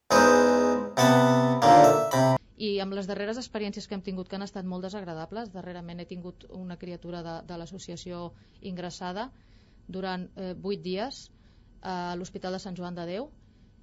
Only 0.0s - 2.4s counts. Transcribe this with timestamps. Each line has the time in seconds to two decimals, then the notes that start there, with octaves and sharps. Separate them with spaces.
0.11 E2 G#3 D#4 B4 C5
0.97 C3 B3 F#5 A5 B5
1.62 D#2 A#2 D3 A#3
1.84 E5
2.11 C3 B5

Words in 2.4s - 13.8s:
i amb les darreres experiències que hem tingut que han estat molt desagradables, darrerament he tingut una criatura de, de l'associació ingressada durant eh, 8 dies a l'Hospital de Sant Joan de Déu,